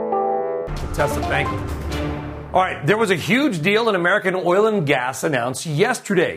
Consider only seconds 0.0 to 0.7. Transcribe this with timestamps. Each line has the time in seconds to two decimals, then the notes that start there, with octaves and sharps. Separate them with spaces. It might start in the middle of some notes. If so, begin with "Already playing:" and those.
Already playing: E2 E3 A3
0.12 G4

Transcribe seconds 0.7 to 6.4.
Contessa, thank you. All right, there was a huge deal in American oil and gas announced yesterday.